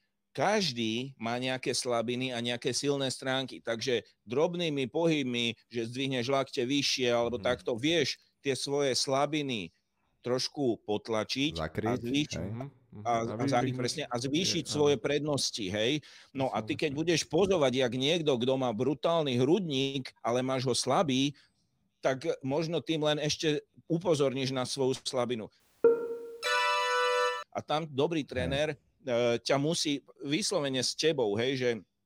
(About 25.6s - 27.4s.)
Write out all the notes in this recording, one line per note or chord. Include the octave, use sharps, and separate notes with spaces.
A#4
B4 D5 E6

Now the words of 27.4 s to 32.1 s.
A tam dobrý tréner uh, ťa musí vyslovene s tebou, hej, že